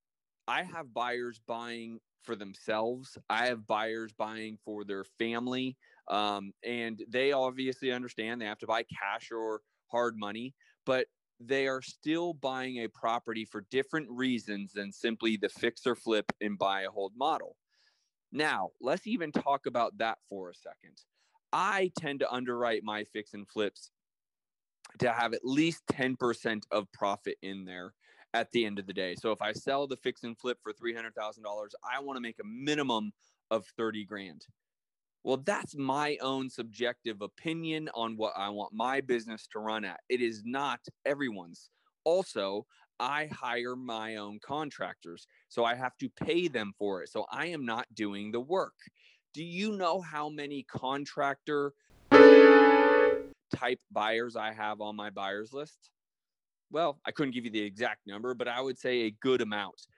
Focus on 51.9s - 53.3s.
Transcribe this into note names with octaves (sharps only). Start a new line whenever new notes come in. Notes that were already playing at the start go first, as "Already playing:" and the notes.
C#4 D4 G#4 A4 B4